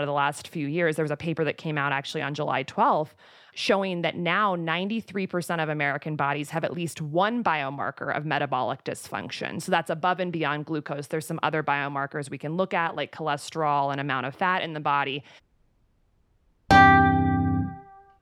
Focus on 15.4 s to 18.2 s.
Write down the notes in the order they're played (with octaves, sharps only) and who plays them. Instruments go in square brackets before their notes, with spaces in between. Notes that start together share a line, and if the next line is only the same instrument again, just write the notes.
[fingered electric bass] E2 G2 C3 [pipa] G4